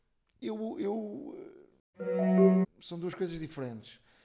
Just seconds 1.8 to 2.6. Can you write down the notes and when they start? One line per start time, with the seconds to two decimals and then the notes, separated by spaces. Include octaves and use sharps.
2.00 F#3 B4
2.19 E5
2.38 G4